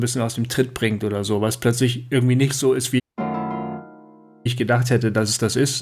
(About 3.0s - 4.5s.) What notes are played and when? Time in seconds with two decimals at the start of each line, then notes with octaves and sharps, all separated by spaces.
3.18 F#2 D#3 F#3 A3 F4
3.34 E4
3.50 F4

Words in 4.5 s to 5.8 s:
ich gedacht hätte, dass es das ist.